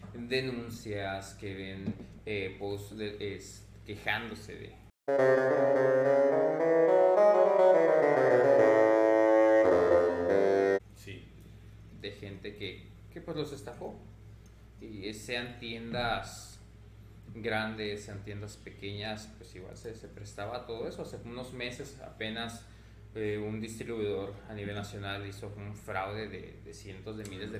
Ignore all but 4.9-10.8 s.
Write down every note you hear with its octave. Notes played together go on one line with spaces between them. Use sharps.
C#3
C3
C3
D3
C#3
C3
C#3
D#3
E3
F#3
G#3
F#3
G3
F#3
E3
D#3
D3
C3
B2
C#3
A2
F#2
F2
F2
F2
G2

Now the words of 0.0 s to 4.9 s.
denuncias, que ven eh, posts de- es- quejándose de,